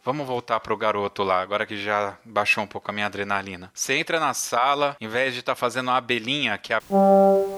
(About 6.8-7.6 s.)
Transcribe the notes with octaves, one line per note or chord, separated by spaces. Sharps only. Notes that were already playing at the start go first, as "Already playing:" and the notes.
G3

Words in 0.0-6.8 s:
Vamos voltar pro garoto lá, agora que já baixou um pouco a minha adrenalina. Você entra na sala, em vez de estar tá fazendo uma abelhinha, que é a